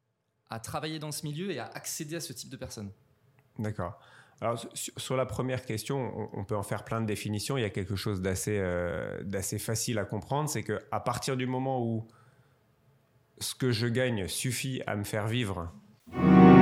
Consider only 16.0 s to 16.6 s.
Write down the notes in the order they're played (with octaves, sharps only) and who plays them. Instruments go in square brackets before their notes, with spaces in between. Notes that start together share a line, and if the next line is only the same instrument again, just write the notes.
[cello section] E2 C3 D#3 F#3 F#4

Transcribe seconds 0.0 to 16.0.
à travailler dans ce milieu et à accéder à ce type de personnes? D'accord. Alors, sur, la première question, on, on peut en faire plein de définitions. Il y a quelque chose d'assez euh, d'assez facile à comprendre. C'est que à partir du moment où ce que je gagne suffit à me faire vivre